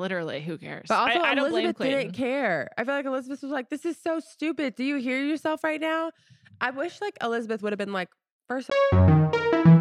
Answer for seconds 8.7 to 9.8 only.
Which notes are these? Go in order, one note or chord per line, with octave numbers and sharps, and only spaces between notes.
C#5
F#2
D#3
A#4
E4
E3